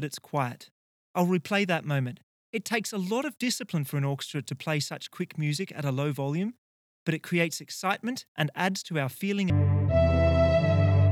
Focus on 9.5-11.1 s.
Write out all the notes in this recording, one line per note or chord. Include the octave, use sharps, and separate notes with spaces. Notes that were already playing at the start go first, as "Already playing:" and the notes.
Already playing: G2 D3
E2 C3 E3 E5
G2 D3